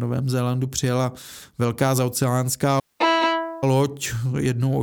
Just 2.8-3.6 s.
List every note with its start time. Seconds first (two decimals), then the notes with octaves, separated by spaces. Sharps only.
3.01 E4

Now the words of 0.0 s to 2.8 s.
Novém Zélandu přijela velká zaoceánská